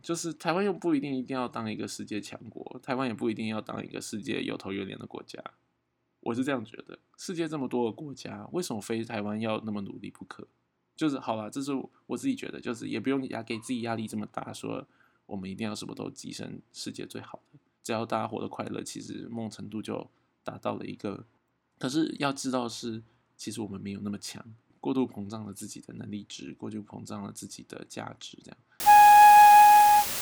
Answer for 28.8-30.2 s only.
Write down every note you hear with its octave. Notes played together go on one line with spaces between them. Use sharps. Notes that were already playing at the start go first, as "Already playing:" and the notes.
G#5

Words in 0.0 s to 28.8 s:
就是台湾又不一定一定要当一个世界强国，台湾也不一定要当一个世界有头有脸的国家。我是这样觉得，世界这么多的国家，为什么非台湾要那么努力不可？就是好了，这是我自己觉得，就是也不用压给自己压力这么大，说我们一定要什么都跻身世界最好的，只要大家活得快乐，其实梦程度就达到了一个。可是要知道是，其实我们没有那么强。过度膨胀了自己的能力值，过度膨胀了自己的价值，这样，